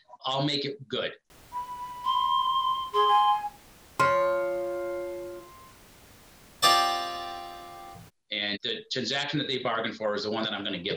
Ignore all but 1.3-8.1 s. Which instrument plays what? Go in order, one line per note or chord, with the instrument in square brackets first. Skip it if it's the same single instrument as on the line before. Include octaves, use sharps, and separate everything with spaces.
[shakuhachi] B5
[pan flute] C6
[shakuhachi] G#4 [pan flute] C6
[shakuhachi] G#5
[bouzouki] F3 C#5 [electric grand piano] C6
[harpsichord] C4 F4 G4 D5 D#5 A5